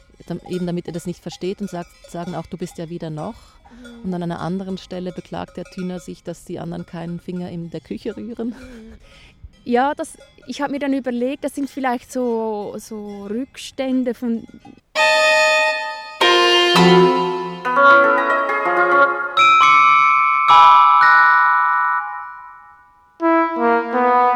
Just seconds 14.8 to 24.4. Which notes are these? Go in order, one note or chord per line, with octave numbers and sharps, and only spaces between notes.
D#5 A5
F4 A#4 C5
F3 C4 F#4 A4 B5 E6
B3
C#4
E4
A4
A#5
D#5
G#4
F3
F4
C#4
E6 D7 D#7
C6 D6 C#7
G#5 B5 D6 E6
F#6 A#6
E4
A#3
B3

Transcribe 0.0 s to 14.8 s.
eben damit er das nicht versteht und sagt, sagen auch, du bist ja wieder noch. Mhm. Und an einer anderen Stelle beklagt der Thüner sich, dass die anderen keinen Finger in der Küche rühren. Ja, das, ich habe mir dann überlegt, das sind vielleicht so, so Rückstände von,